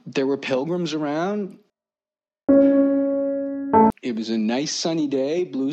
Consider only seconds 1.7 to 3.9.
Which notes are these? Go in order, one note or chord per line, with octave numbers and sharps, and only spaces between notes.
C#4
A3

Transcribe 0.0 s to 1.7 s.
there were pilgrims around.